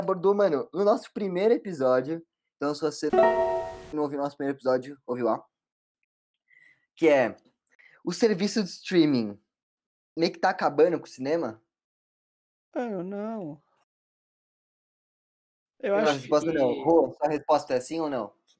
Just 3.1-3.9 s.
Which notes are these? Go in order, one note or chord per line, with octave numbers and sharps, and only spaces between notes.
F#4 A#4 E5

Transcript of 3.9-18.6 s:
não ouviu nosso primeiro episódio, ouve lá. Que é o serviço de streaming meio que tá acabando com o cinema? Ah, não. Eu a acho resposta que- não. Rô, sua resposta é sim ou não?